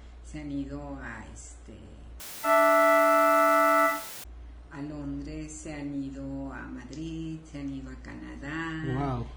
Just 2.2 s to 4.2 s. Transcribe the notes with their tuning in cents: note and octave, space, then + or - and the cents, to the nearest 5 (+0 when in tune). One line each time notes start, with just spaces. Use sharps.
D4 +0 E5 +0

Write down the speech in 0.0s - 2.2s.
Se han ido a este